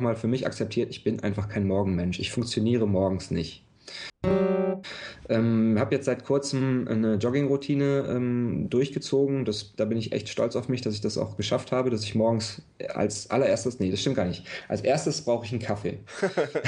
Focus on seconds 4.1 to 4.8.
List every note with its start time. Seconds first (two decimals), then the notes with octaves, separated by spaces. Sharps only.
4.24 F#3
4.27 G3
4.30 G4